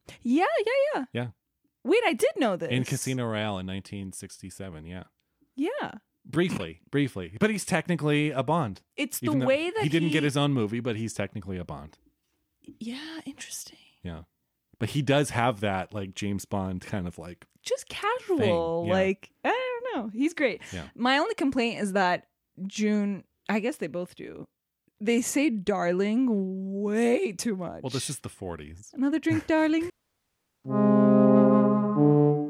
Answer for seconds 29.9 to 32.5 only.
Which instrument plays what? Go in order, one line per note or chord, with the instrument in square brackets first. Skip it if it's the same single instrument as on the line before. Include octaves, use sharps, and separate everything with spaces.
[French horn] C3 [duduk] G#3
[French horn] D3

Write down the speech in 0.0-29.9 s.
Yeah, yeah, yeah. Yeah. Wait, I did know this. in Casino Royale in 1967. Yeah, Yeah. briefly, briefly, but he's technically a Bond. It's the way that he didn't get his own movie, but he's technically a Bond. Yeah, interesting. Yeah, but he does have that like James Bond kind of like Just casual. yeah. Like, I don't know. He's great. Yeah. My only complaint is that June, I guess they both do. They say darling way too much. Well, this is the 40s. Another drink, darling.